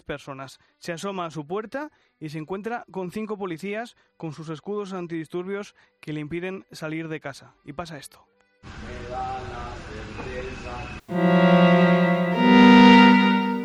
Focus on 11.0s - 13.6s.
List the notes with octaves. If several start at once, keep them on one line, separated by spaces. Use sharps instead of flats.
F3 F#3 E4
G3 B3 A#4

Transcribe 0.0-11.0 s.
personas. Se asoma a su puerta y se encuentra con cinco policías con sus escudos antidisturbios que le impiden salir de casa. Y pasa esto. Me da la certeza